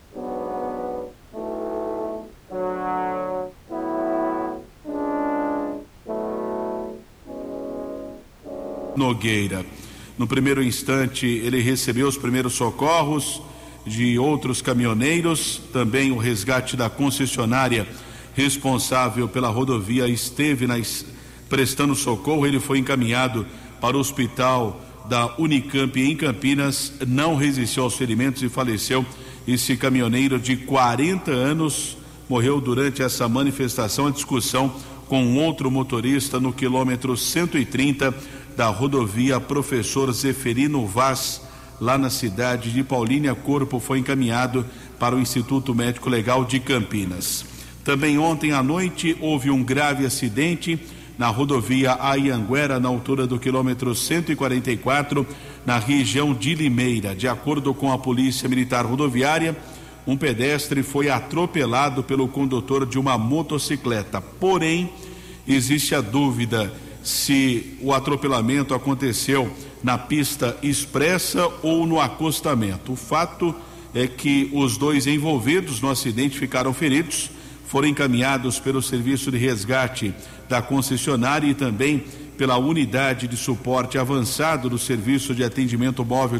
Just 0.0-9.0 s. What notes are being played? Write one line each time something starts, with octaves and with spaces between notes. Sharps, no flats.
G#2 F#3 B3 D4
B1 B2 A3 E4
D2 D3 F#3
A2 F#3 B3 E4
C#2 C#3 G#3 D4
B2 F#3 A3 E4
E2 B2 G#3 C#4
G#1 F#2 D3 G#3 C#4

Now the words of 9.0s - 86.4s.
Nogueira. No primeiro instante, ele recebeu os primeiros socorros de outros caminhoneiros, também o resgate da concessionária responsável pela rodovia esteve na, prestando socorro, ele foi encaminhado para o hospital da Unicamp em Campinas, não resistiu aos ferimentos e faleceu. Esse caminhoneiro de 40 anos morreu durante essa manifestação, a discussão com outro motorista no quilômetro 130 da rodovia Professor Zeferino Vaz, lá na cidade de Paulínia. Corpo foi encaminhado para o Instituto Médico Legal de Campinas. Também ontem à noite houve um grave acidente na rodovia Aianguera, na altura do quilômetro 144, na região de Limeira. De acordo com a Polícia Militar Rodoviária, um pedestre foi atropelado pelo condutor de uma motocicleta. Porém, existe a dúvida se o atropelamento aconteceu na pista expressa ou no acostamento. O fato é que os dois envolvidos no acidente ficaram feridos foram encaminhados pelo serviço de resgate da concessionária e também pela unidade de suporte avançado do Serviço de Atendimento Móvel